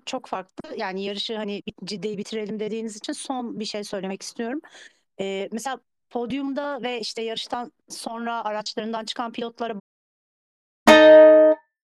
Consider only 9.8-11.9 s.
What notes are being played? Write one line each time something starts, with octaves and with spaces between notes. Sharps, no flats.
D#4 A4 D#5 A#5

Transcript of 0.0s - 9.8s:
çok farklı. Yani yarışı hani ciddi bitirelim dediğiniz için son bir şey söylemek istiyorum. Ee, mesela podyumda ve işte yarıştan sonra araçlarından çıkan pilotlara